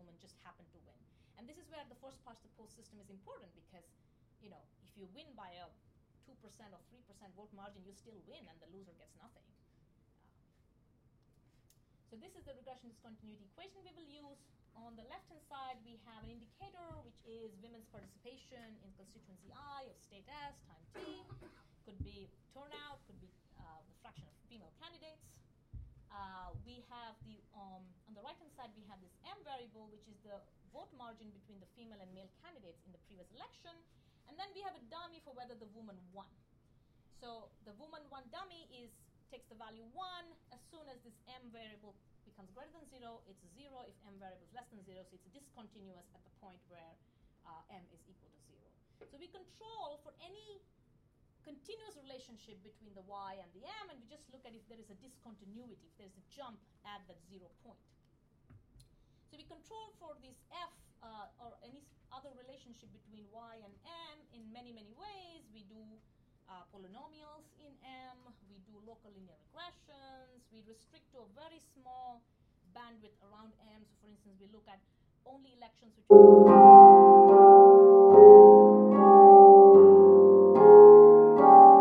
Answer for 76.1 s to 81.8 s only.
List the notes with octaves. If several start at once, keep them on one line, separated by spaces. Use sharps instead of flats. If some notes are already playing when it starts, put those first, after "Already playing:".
Already playing: G2 F3 G#3
F3 C4 D#4 G4
G3 A#3 F4
G#2 F3 C4 D#4
G3 C#4 G4 C#5
G2 F3 A#3
D#3 A#3 F4 G#4
G3 C#4 G4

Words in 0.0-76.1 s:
woman just happened to win. And this is where the first past the post system is important because, you know, if you win by a 2% or 3% vote margin, you still win and the loser gets nothing. So this is the regression discontinuity equation we will use. On the left hand side, we have an indicator which is women's participation in constituency I of state S, time t. Could be turnout, could be uh, the fraction of female candidates. Uh, we have the, um, on the right hand side, we have this M variable, which is the vote margin between the female and male candidates in the previous election. And then we have a dummy for whether the woman won. So the woman won dummy is takes the value 1. As soon as this m variable becomes greater than 0, it's 0. If m variable is less than 0, so it's discontinuous at the point where uh, m is equal to 0. So we control for any continuous relationship between the y and the m, and we just look at if there is a discontinuity, if there's a jump at that 0 point. So we control for this f uh, or any other relationship between y and m in many, many ways. We do uh, polynomials in M, we do local linear regressions, we restrict to a very small bandwidth around M. So, for instance, we look at only elections which